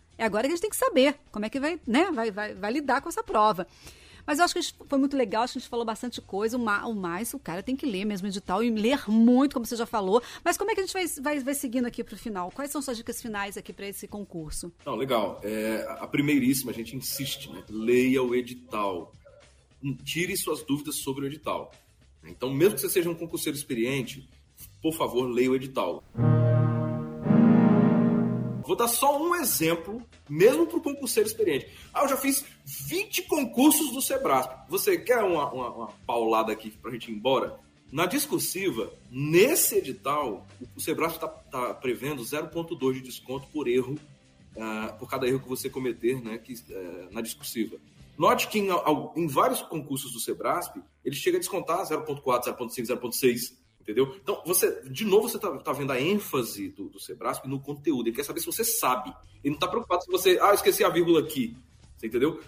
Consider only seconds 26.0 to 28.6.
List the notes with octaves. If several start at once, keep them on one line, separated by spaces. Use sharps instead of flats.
A#2 D#3
B2 D#3 F3 G3 G#3 A#3